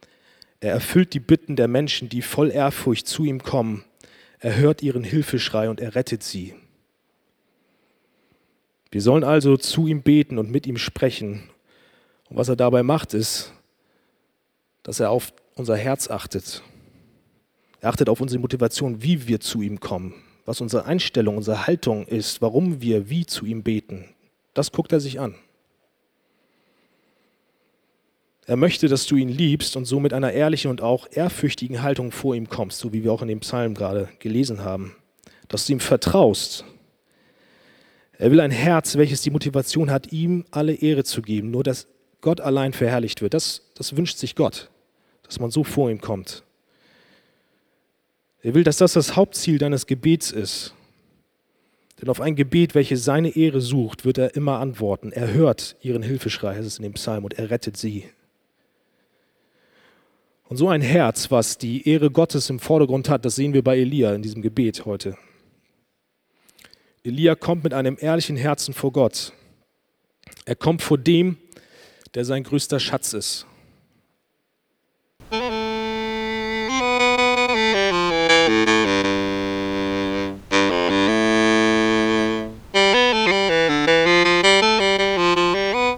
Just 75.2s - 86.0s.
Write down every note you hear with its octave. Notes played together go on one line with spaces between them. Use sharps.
A3
B3
A3
C4
B3
B3
B3
B3
B3
A3
G3
F3
E3
E3
A2
A2
G2
G2
G2
F2
G2
A2
G3
B3
A3
F3
G3
E3
D3
E3
F3
F3
G3
A3
G3
G3
F3
F3
G3
B3